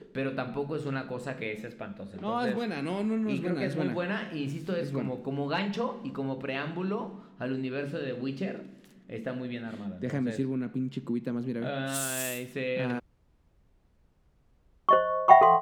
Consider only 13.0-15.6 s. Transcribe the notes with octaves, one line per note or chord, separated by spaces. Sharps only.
C5 D#5 C#6
E5 F#5 G5 B5 C#6
A4 F5 C6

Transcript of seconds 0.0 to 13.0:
Pero tampoco es una cosa que es espantosa. No, es buena, no, no, no y es creo buena, que es es, muy buena. buena. Y insisto, es, Es como, buena. como gancho y como preámbulo al universo de The Witcher. Está muy bien armada. Déjame Entonces, sirvo una pinche cubita más, mira. Ay, cerdo.